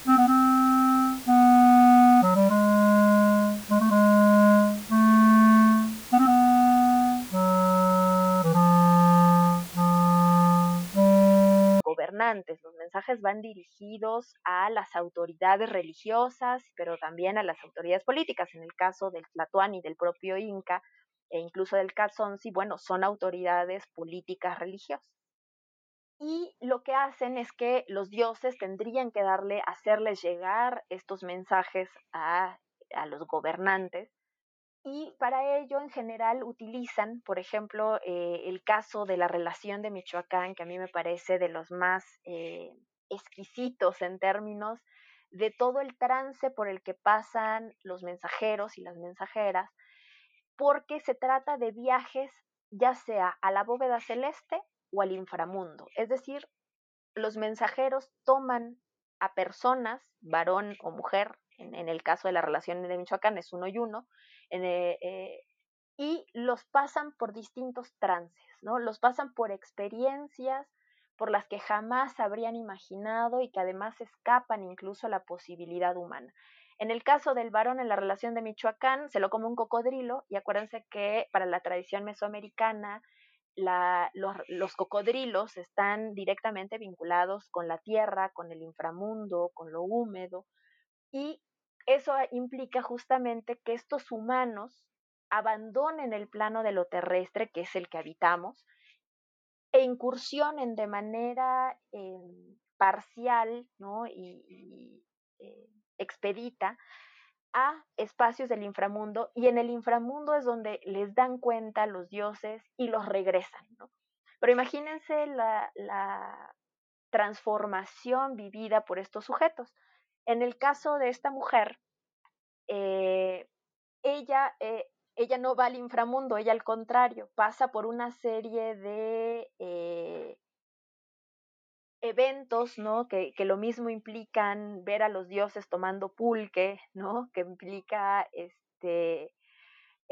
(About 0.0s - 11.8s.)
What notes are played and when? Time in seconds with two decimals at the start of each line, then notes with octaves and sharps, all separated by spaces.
0.07 C4
0.18 B3
0.28 C4
1.28 B3
2.23 F#3
2.35 G3
2.50 G#3
3.70 G#3
3.80 A3
3.91 G#3
4.91 A3
6.12 B3
6.19 C4
6.27 B3
7.33 F#3
8.44 E3
8.54 F3
9.75 F3
10.95 G3